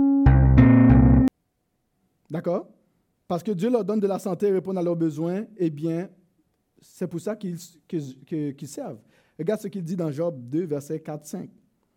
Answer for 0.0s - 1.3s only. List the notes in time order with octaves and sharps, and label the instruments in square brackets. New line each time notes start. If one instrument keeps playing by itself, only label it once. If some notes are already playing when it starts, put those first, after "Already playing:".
Already playing: [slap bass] C#4
C2
A#2 C4
C2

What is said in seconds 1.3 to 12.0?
D'accord? Parce que Dieu leur donne de la santé et répond à leurs besoins, eh bien, c'est pour ça qu'ils servent. Regarde ce qu'il dit dans Job 2, verset 4-5.